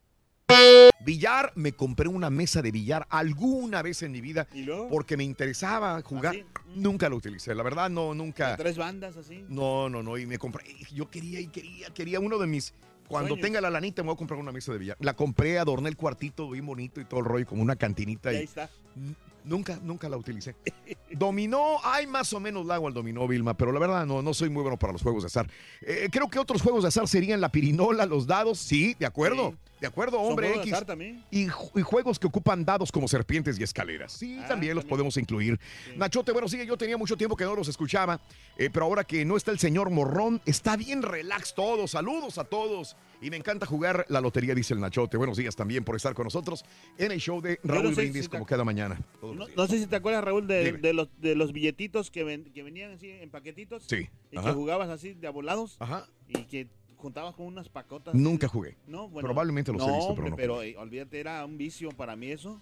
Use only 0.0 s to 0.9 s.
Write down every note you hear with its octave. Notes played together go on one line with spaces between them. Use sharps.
B3